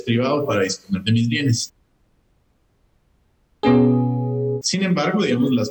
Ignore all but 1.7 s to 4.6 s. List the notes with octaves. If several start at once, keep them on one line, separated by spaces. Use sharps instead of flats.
B2 B3 C#4 G#4